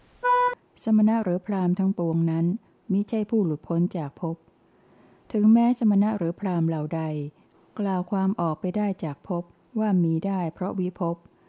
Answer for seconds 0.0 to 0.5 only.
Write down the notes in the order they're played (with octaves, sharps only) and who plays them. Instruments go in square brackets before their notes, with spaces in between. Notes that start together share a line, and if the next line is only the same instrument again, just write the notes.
[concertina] B4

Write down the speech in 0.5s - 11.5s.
สมณะหรือพราหมณ์ทั้งปวงนั้นมิใช่ผู้หลุดพ้นจากภพถึงแม้สมณะหรือพราหมณ์เหล่าใดกล่าวความออกไปได้จากภพว่ามีได้เพราะวิภพ